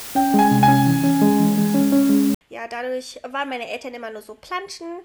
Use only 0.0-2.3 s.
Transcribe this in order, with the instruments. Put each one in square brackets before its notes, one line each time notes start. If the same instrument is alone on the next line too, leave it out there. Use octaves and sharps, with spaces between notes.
[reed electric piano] C#4 [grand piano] G5
[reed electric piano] G#3 [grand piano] G#5
[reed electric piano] C3
[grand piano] G#5
[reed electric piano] C#4
E3
C#4
G#3
E3
G#3
C#4
C#4
G#3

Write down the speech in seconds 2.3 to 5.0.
Ja, dadurch waren meine Eltern immer nur so planschen.